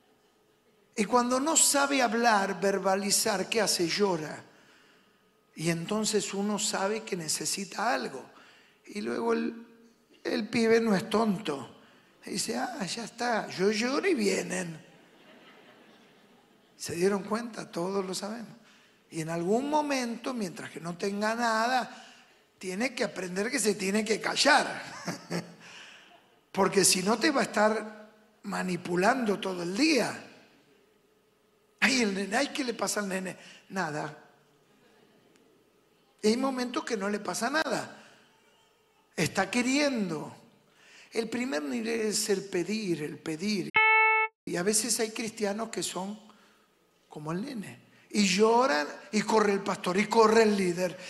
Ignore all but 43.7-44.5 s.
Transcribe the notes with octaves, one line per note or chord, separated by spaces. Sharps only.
A4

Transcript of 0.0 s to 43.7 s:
Y cuando no sabe hablar, verbalizar, ¿qué hace? Llora. Y entonces uno sabe que necesita algo. Y luego el, el pibe no es tonto. dice, ah, ya está, yo lloro y vienen. ¿Se dieron cuenta? Todos lo sabemos. Y en algún momento, mientras que no tenga nada, tiene que aprender que se tiene que callar. Porque si no te va a estar manipulando todo el día. Ay, el nene, ay, ¿qué le pasa al nene? Nada. Hay momentos que no le pasa nada. Está queriendo. El primer nivel es el pedir, el pedir.